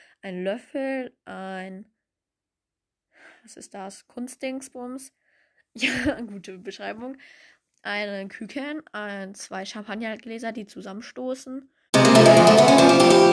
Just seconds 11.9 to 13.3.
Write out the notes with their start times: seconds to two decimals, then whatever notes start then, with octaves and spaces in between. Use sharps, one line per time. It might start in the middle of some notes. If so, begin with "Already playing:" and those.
11.94 C3 G#3
12.05 A#3
12.15 F3 A3
12.26 G#3
12.37 D2 G#3
12.47 A3
12.57 D2 B3
12.68 C#4
12.78 F3 D4
12.89 G4
13.00 A2 G4
13.10 G4